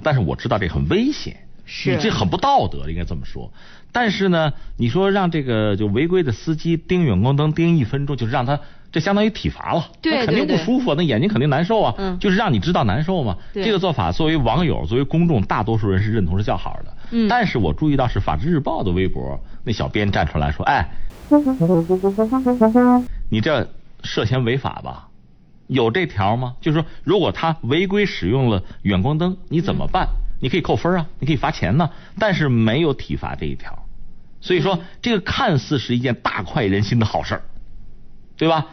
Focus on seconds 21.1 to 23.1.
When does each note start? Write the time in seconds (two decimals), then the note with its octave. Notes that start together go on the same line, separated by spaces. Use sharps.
21.31 D4
21.46 C4
21.60 E3
21.68 F#3
21.74 E3
21.89 F#3
22.03 G3
22.17 A3
22.31 C4
22.45 B3
22.60 A3
22.74 B3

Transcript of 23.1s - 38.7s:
你这涉嫌违法吧？有这条吗？就是说，如果他违规使用了远光灯，你怎么办？你可以扣分啊，你可以罚钱呢、但是没有体罚这一条。所以说，这个看似是一件大快人心的好事儿，对吧？